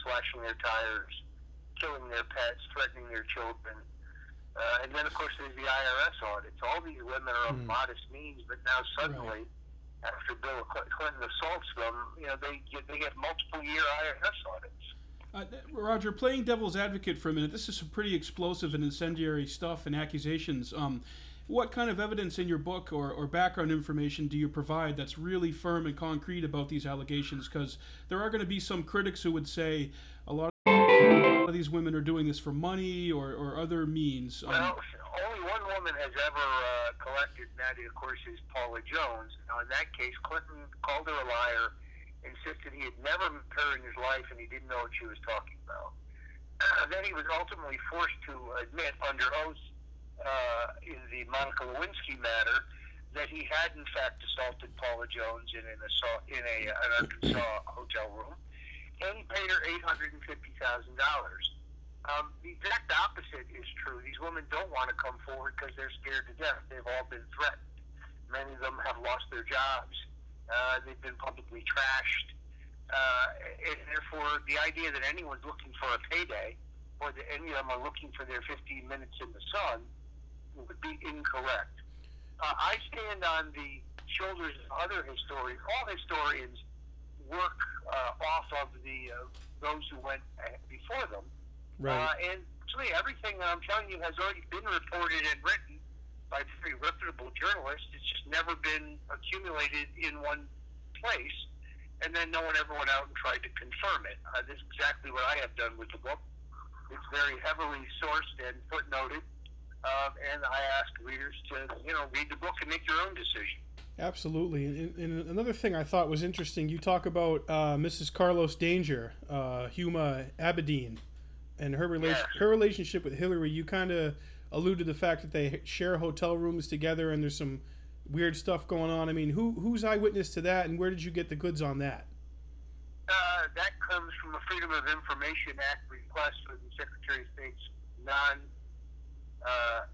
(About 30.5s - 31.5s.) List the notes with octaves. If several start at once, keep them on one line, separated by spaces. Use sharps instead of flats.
G2 A4 C5
G4 B4
D3 A3
E4 G4
C5